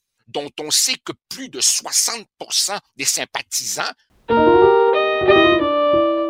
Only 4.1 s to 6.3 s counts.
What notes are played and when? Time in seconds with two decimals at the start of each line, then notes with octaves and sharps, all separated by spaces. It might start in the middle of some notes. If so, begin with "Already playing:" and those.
4.29 A#3 A#4
4.37 D#4
4.46 F4
4.54 F#4
4.62 G4
4.95 D#5
5.21 F#4
5.28 G4 D#5
5.36 E4
5.44 F4
5.52 E4
5.60 D4 D5
5.93 E4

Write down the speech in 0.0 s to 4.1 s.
dont on sait que plus de 60% des sympathisants